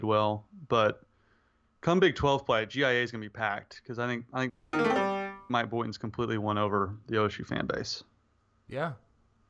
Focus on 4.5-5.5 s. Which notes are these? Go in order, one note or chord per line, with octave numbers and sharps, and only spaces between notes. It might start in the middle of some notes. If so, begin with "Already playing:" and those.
D#3
A#3
A3
C4
G3